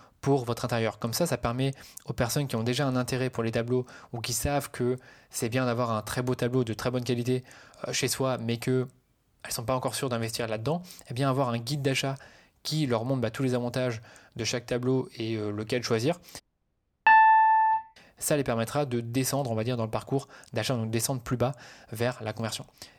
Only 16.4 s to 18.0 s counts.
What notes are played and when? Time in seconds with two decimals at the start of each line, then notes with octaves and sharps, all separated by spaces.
17.07 A5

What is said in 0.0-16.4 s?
pour votre intérieur. Comme ça, ça permet aux personnes qui ont déjà un intérêt pour les tableaux ou qui savent que c'est bien d'avoir un très beau tableau de très bonne qualité euh, chez soi, mais que elles sont pas encore sûres d'investir là-dedans, eh bien avoir un guide d'achat qui leur montre bah, tous les avantages de chaque tableau et euh, lequel choisir,